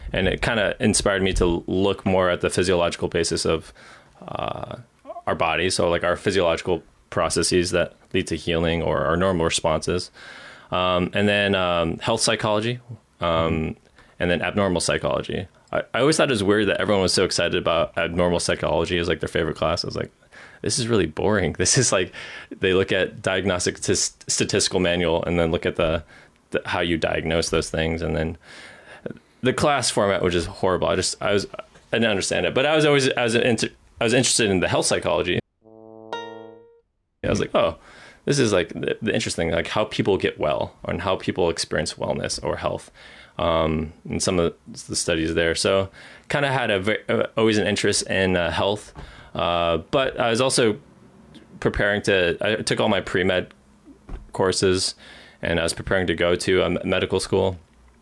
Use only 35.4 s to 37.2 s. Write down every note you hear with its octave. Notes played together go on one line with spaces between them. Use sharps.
A2
A#4